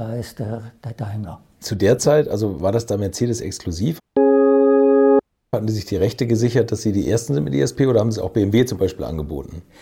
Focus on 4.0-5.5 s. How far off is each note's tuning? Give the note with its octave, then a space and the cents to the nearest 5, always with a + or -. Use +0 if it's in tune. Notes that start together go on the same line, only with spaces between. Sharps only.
C#4 -30 G#4 +0